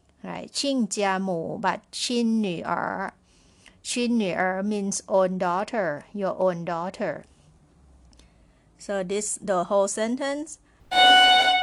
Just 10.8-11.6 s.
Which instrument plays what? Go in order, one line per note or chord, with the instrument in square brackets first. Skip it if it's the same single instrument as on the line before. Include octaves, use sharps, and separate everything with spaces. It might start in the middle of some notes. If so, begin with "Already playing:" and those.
[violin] F#5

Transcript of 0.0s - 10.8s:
right? 亲家母 but 亲女儿。亲女儿 means own daughter, your own daughter. So this the whole sentence.